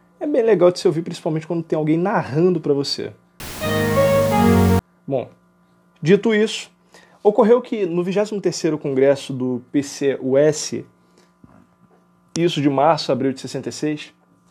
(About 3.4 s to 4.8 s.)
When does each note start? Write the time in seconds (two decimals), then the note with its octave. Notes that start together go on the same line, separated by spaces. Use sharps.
3.61 G#2 D#3 A#3 D#5
3.96 C#5
4.31 F#2 F#3 A#3 G#4